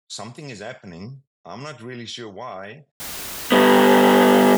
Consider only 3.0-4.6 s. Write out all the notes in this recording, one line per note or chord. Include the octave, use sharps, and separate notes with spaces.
G3 B3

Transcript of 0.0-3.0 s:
Something is happening. I'm not really sure why.